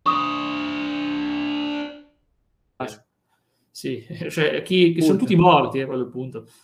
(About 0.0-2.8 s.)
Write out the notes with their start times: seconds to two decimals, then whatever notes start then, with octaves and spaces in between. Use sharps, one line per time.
0.06 D4 C5 C#6 D#6